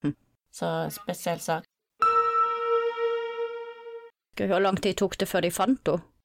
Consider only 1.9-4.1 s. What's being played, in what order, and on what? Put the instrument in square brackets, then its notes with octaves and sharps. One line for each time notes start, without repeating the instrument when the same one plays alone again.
[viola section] A#4 [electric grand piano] E6